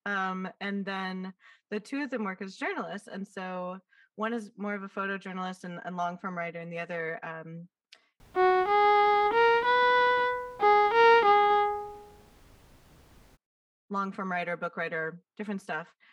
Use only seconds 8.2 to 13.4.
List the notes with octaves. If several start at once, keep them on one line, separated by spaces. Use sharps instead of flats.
F#4
G#4
A#4
B4
G#4
A#4
G#4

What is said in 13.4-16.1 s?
long form writer, book writer, different stuff.